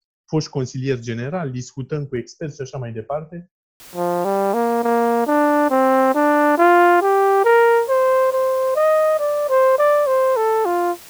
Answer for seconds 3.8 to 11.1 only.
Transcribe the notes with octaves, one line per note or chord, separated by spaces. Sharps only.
F3
G3
A#3
A#3
D4
C4
D4
F4
G4
A#4
C5
C5
D#5
D5
C5
D5
C5
A4
F4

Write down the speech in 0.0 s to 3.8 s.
foști consilier general, discutăm cu experți și așa mai departe,